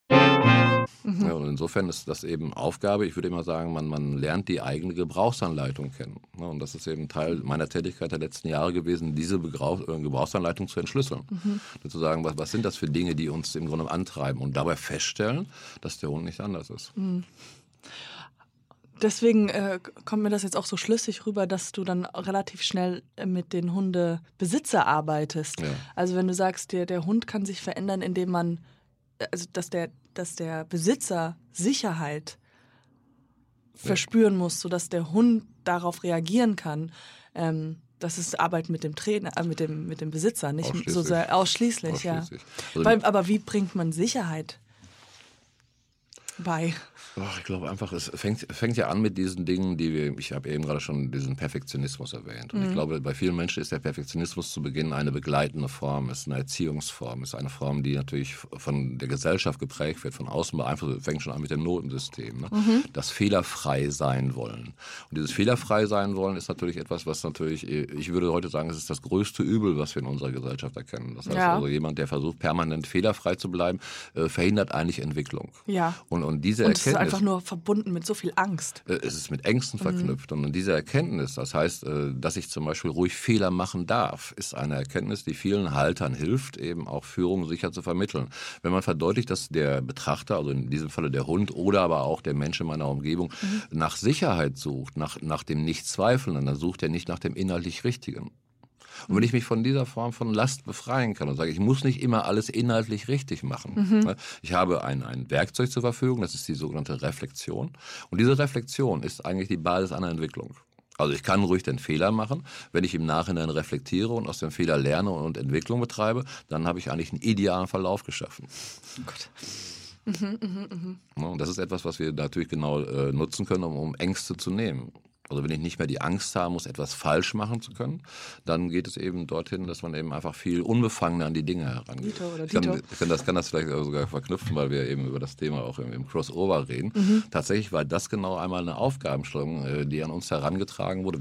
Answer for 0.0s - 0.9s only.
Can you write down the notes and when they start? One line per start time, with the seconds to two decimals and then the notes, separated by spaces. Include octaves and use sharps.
0.10 C#3 F3 C4 A4
0.43 A#2 F3 C4 C5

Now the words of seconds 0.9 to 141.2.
Ja, und insofern ist das eben Aufgabe. Ich würde immer sagen, man, man lernt die eigene Gebrauchsanleitung kennen. Ne? Und das ist eben Teil meiner Tätigkeit der letzten Jahre gewesen, diese Begrau- äh, Gebrauchsanleitung zu entschlüsseln. Und zu sagen, was, was sind das für Dinge, die uns im Grunde antreiben und dabei feststellen, dass der Hund nicht anders ist. Deswegen äh, kommt mir das jetzt auch so schlüssig rüber, dass du dann relativ schnell äh, mit den Hundebesitzer arbeitest. Ja. Also wenn du sagst, der, der Hund kann sich verändern, indem man, äh, also dass der, dass der Besitzer Sicherheit verspüren muss, sodass der Hund darauf reagieren kann. Ähm, das ist Arbeit mit dem Trainer, äh, mit dem mit dem Besitzer, nicht so Ausschließlich. sehr ausschließlich, Ausschließlich. ja. Also Weil, aber wie bringt man Sicherheit bei? Ach, ich glaube einfach, es fängt, fängt ja an mit diesen Dingen, die wir, ich habe eben gerade schon diesen Perfektionismus erwähnt. Und ich glaube, bei vielen Menschen ist der Perfektionismus zu Beginn eine begleitende Form, ist eine Erziehungsform, ist eine Form, die natürlich von der Gesellschaft geprägt wird, von außen beeinflusst, fängt schon an mit dem Notensystem. Ne? Das fehlerfrei sein wollen. Und dieses fehlerfrei sein wollen ist natürlich etwas, was natürlich, ich würde heute sagen, es ist das größte Übel, was wir in unserer Gesellschaft erkennen. Das heißt Ja. also, jemand, der versucht, permanent fehlerfrei zu bleiben, äh, verhindert eigentlich Entwicklung. Ja. Und, und diese Und einfach nur verbunden mit so viel Angst. äh, es ist mit Ängsten verknüpft. Und diese Erkenntnis, das heißt, äh, dass ich zum Beispiel ruhig Fehler machen darf, ist eine Erkenntnis, die vielen Haltern hilft, eben auch Führung sicher zu vermitteln. Wenn man verdeutlicht, dass der Betrachter, also in diesem Falle der Hund oder aber auch der Mensch in meiner Umgebung, nach Sicherheit sucht, nach, nach dem Nicht-Zweifelnden, dann sucht er nicht nach dem inhaltlich Richtigen. Und wenn ich mich von dieser Form von Last befreien kann und sage, ich muss nicht immer alles inhaltlich richtig machen. Ne? Ich habe ein, ein Werkzeug zur Verfügung, das ist die sogenannte Reflexion. Und diese Reflexion ist eigentlich die Basis einer Entwicklung. Also ich kann ruhig den Fehler machen. Wenn ich im Nachhinein reflektiere und aus dem Fehler lerne und Entwicklung betreibe, dann habe ich eigentlich einen idealen Verlauf geschaffen. Oh Gott. Ne? Und das ist etwas, was wir natürlich genau äh, nutzen können, um, um Ängste zu nehmen. Also wenn ich nicht mehr die Angst haben muss, etwas falsch machen zu können, dann geht es eben dorthin, dass man eben einfach viel unbefangener an die Dinge herangeht. Dito oder ich, kann, ich kann das, kann das vielleicht sogar verknüpfen, weil wir eben über das Thema auch im, im Crossover reden. Mhm. Tatsächlich war das genau einmal eine Aufgabenstellung, äh, die an uns herangetragen wurde.